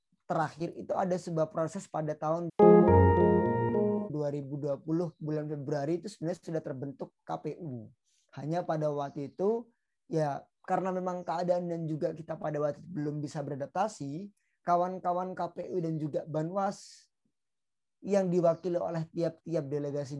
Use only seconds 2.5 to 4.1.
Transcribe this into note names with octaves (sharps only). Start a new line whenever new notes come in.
F3 G#3 G#4
F#2 A#4
F3 G#3
A#2
G#3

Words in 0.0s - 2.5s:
terakhir itu ada sebuah proses pada tahun